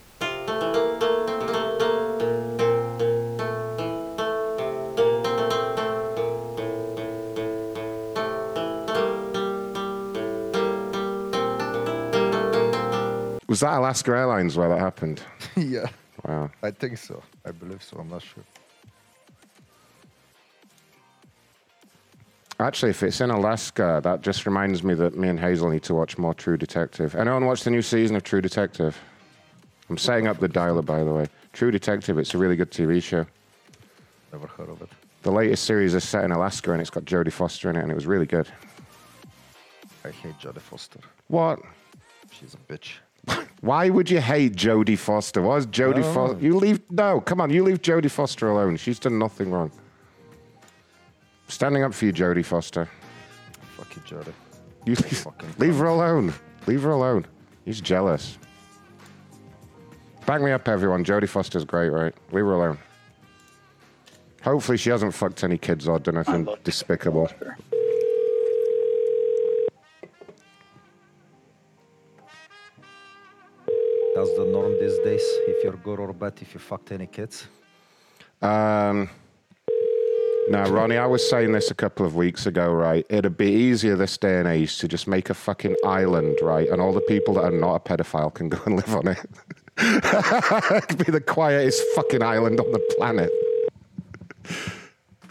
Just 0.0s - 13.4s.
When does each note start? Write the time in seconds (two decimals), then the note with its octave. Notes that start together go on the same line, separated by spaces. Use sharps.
0.21 C3 F4
0.48 A3
0.61 E3
0.74 A#3
1.01 A3 A#3
1.27 C4
1.41 C3
1.48 A#3
1.53 A3
1.80 A3 A#3
2.20 A#2
2.59 A#2 C4
2.99 A#2
3.39 A3
3.78 E3
4.18 A3
4.58 C3
4.97 A#2 A#3
5.24 C4
5.38 A3
5.50 C4
5.77 A3 C4
6.17 A#2
6.57 A2
6.97 A2
7.36 A2
7.75 A2
8.15 C3 A3
8.56 E3
8.88 A3
8.95 G3 A#3
9.34 G3
9.75 G3
10.15 A2
10.54 G3 A#3
10.93 G3
11.33 A#2 C4
11.60 D4
11.74 A#2
11.86 E4
12.13 G3 A#3
12.32 A3
12.53 A#2 A#3
12.73 C4
12.92 G3 D4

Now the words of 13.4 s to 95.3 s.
Was that Alaska Airlines where that happened? yeah, Wow. I think so. I believe so. I'm not sure. Actually, if it's in Alaska, that just reminds me that me and Hazel need to watch more True Detective. Anyone watch the new season of True Detective? I'm setting up the dialer, by the way. True Detective, it's a really good TV show. Never heard of it. The latest series is set in Alaska and it's got Jodie Foster in it, and it was really good. I hate Jodie Foster. What? She's a bitch. Why would you hate Jodie Foster? Why is Jodie No. Foster? You leave no, come on, you leave Jodie Foster alone. She's done nothing wrong. Standing up for you, Jodie Foster. Fuck you, Jodie. You leave, leave her alone. Leave her alone. He's jealous. Back me up, everyone. Jodie Foster's great, right? Leave her alone. Hopefully, she hasn't fucked any kids or done anything despicable. That's the norm these days. If you're good or bad, if you fucked any kids. Um, now, Ronnie, I was saying this a couple of weeks ago, right? It'd be easier this day and age to just make a fucking island, right? And all the people that are not a pedophile can go and live on it. it could be the quietest fucking island on the planet.